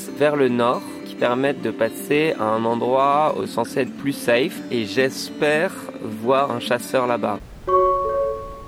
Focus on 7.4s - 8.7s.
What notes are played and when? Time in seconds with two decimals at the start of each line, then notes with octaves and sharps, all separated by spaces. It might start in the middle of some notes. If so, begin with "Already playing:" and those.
7.67 F#4 C#5 C#6
8.05 A4 C#5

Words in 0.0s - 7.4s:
vers le nord, qui permettent de passer à un endroit censé être plus safe. Et j'espère voir un chasseur là-bas.